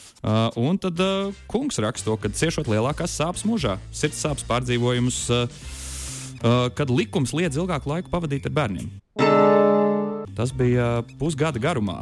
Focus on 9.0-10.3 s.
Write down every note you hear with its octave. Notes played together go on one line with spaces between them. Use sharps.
D3 G#3 A4 A5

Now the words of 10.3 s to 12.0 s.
Tas bija uh, pusgada garumā.